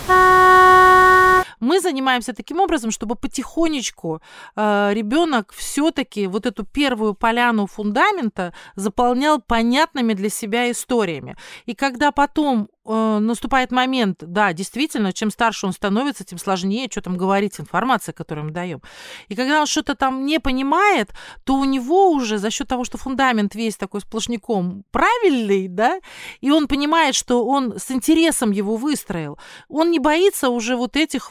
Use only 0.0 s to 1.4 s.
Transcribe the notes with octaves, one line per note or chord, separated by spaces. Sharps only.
F#4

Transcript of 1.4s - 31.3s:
Мы занимаемся таким образом, чтобы потихонечку э, ребенок все-таки вот эту первую поляну фундамента заполнял понятными для себя историями. И когда потом э, наступает момент, да, действительно, чем старше он становится, тем сложнее, что там говорить, информация, которую мы даем. И когда он что-то там не понимает, то у него уже за счет того, что фундамент весь такой сплошняком правильный, да, и он понимает, что он с интересом его выстроил, он не боится уже вот этих